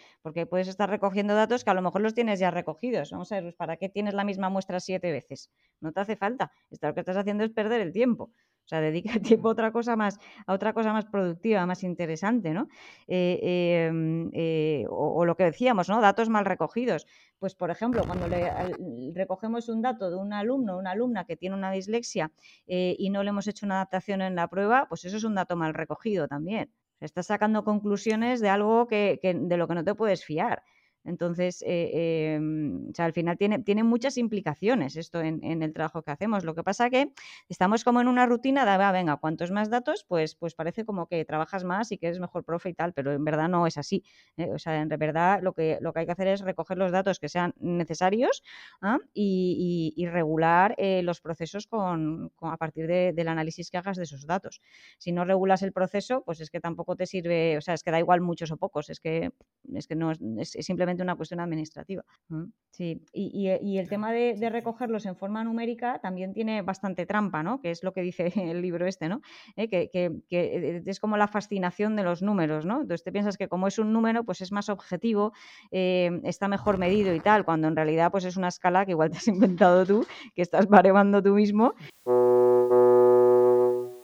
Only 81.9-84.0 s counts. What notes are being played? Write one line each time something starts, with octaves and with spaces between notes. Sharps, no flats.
B2
B2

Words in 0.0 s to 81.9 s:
porque puedes estar recogiendo datos que a lo mejor los tienes ya recogidos. Vamos a ver, pues, ¿para qué tienes la misma muestra siete veces? No te hace falta. Esto lo que estás haciendo es perder el tiempo. O sea, dedica tiempo a otra cosa más, a otra cosa más productiva, más interesante, ¿no? Eh, em, eh, o, lo que decíamos, ¿no? Datos mal recogidos. Pues, por ejemplo, cuando le, recogemos un dato de un alumno o una alumna que tiene una dislexia eh, y no le hemos hecho una adaptación en la prueba, pues eso es un dato mal recogido también. Estás sacando conclusiones de algo que, de lo que no te puedes fiar. Entonces, eh, em, al final tiene, tiene muchas implicaciones esto en, el trabajo que hacemos. Lo que pasa que estamos como en una rutina de, ah, venga, cuantos más datos, pues, pues parece como que trabajas más y que eres mejor profe y tal, pero en verdad no es así. ¿eh? O sea, en verdad lo que, lo que hay que hacer es recoger los datos que sean necesarios ¿ah? y, regular eh, los procesos con, a partir del análisis que hagas de esos datos. Si no regulas el proceso, pues es que tampoco te sirve, o sea, es que da igual muchos o pocos, es que, es que no es simplemente una cuestión administrativa. Sí, y, el tema de, recogerlos en forma numérica también tiene bastante trampa, ¿no? Que es lo que dice el libro este, ¿no? Eh, que, es como la fascinación de los números, ¿no? Entonces te piensas que como es un número, pues es más objetivo, eh, está mejor medido y tal, cuando en realidad pues es una escala que igual te has inventado tú, que estás baremando tú mismo